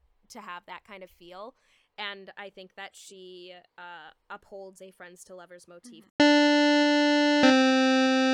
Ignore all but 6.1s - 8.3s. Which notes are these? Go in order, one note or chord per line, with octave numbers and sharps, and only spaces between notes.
D4
C4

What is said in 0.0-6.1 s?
to have that kind of feel. And I think that she uh, upholds a friends to lovers motif Mm-hmm.